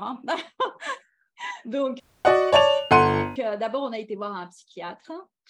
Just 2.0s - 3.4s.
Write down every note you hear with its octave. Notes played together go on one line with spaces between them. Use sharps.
F#4 D5 D#5 F#5
C#5 D5 A5 F7
G1 A4 F#5 C6 D#7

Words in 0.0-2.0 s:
Hein. Donc,